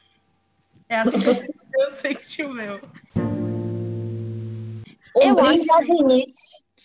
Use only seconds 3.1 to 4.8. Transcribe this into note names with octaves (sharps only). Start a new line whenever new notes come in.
A2 F3 A#3 D4